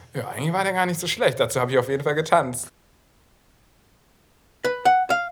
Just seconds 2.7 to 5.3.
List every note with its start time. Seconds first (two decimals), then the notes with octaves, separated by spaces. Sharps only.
4.64 B4
4.85 F#5
5.10 F5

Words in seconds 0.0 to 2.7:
Ja, eigentlich war der gar nicht so schlecht. Dazu habe ich auf jeden Fall getanzt.